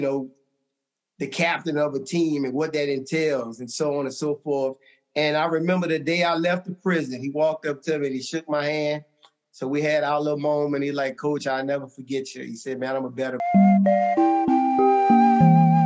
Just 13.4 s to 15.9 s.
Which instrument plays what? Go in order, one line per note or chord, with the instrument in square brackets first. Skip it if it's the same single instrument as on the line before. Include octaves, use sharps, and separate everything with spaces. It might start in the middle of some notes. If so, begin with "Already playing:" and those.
Already playing: [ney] F5
[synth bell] G3
[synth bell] D5 [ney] F5
[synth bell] E4 [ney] G5
[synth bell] C4 [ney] G5
[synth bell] G4
A#3
E3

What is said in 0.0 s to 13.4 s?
know, the captain of a team and what that entails and so on and so forth. And I remember the day I left the prison, he walked up to me and he shook my hand. So we had our little moment. He like, Coach, I'll never forget you. He said, Man, I'm a better